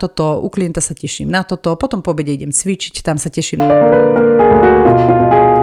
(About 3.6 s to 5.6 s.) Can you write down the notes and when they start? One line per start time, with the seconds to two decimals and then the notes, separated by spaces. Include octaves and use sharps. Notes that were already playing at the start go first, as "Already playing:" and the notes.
Already playing: D3 F5
3.70 D5
3.81 A#3
3.92 B4
4.16 A#3 A#4
4.39 G#4
4.51 D2
4.63 F#4
4.85 B2 F4
5.09 F4
5.20 B2
5.31 G#4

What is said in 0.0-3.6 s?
toto, u klienta sa teším na toto, potom po obede idem cvičiť, tam sa teším